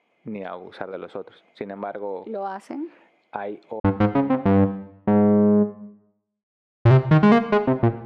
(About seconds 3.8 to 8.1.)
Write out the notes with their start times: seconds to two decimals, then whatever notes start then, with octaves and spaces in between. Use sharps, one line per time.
3.84 G2
4.00 G#2
4.15 C#3
4.30 C3
4.45 G2
5.07 G#2
6.85 A#2
6.91 C3
7.11 D#3
7.23 G#3
7.32 A#3
7.52 G#3
7.67 C3
7.83 A#2